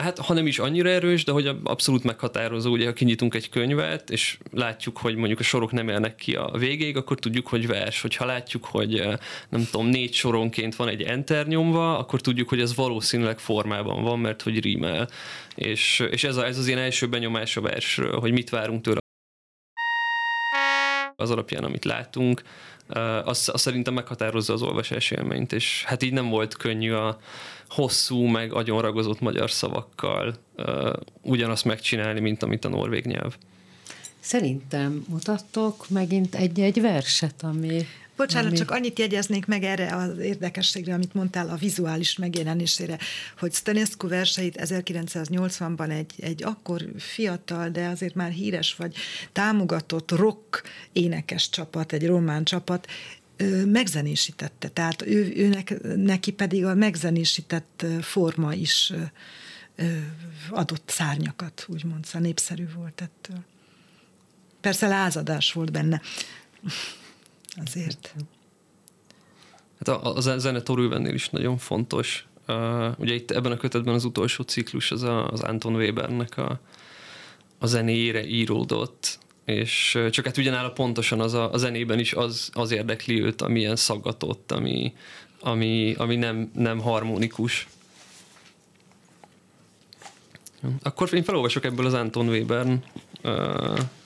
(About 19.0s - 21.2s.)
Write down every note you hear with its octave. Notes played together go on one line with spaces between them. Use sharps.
A#5
C#4